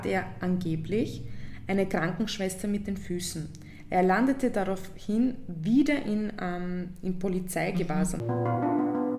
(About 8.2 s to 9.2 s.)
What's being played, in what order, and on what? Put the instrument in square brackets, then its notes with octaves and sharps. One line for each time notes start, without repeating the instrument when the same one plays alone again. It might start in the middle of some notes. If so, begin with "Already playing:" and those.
Already playing: [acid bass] A#2
[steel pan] B3
F4
D4
B3
B3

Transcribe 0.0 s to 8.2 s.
er angeblich eine Krankenschwester mit den Füßen. Er landete daraufhin wieder in, ähm, im Polizeigewahrsam